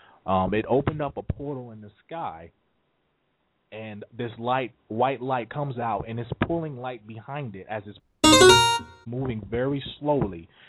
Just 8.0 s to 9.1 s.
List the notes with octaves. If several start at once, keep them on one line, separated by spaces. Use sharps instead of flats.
D#4
C5
F#4
A#4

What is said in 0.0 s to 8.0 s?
Um, it opened up a portal in the sky, and this light white light comes out and it's pulling light behind it as it's